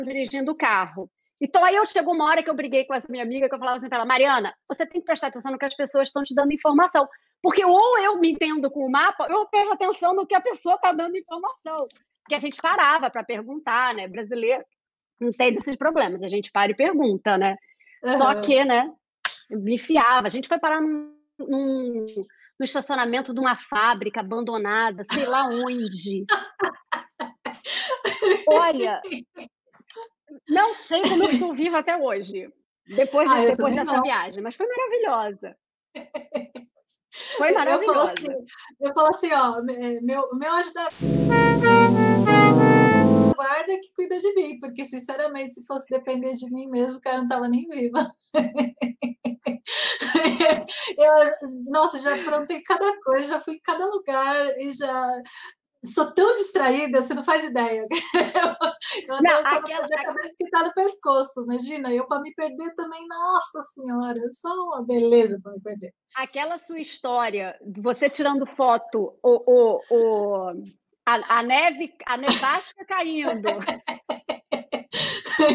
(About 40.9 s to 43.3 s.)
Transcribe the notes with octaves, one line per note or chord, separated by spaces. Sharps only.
C#2 C3 E3
A#4
A#2 G3 B3 A#4
A4
C3 D#3 G3 B3 G#4
A4
G#2 E3 A3 C4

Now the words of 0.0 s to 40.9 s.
dirigindo o carro. Então aí eu chegou uma hora que eu briguei com essa minha amiga, que eu falava assim para ela, Mariana, você tem que prestar atenção no que as pessoas estão te dando informação. Porque ou eu me entendo com o mapa, ou eu presto atenção no que a pessoa está dando informação. Porque a gente parava para perguntar, né? Brasileiro não tem desses problemas, a gente para e pergunta, né? Uhum. Só que, né, me fiava. A gente foi parar num, num, no estacionamento de uma fábrica abandonada, sei lá onde. Olha, não sei como eu estou viva até hoje, depois, ah, depois dessa não. viagem, mas foi maravilhosa. Foi maravilhosa. Eu falo assim, eu falo assim ó, meu, meu anjo da